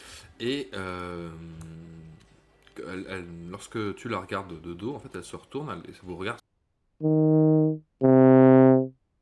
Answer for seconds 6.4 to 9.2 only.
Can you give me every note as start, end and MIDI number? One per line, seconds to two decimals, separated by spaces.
7.03 7.72 51
8.02 8.82 48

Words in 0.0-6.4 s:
Et elle- elle- lorsque tu la regardes de dos, en fait, elle se retourne, elle- vos regards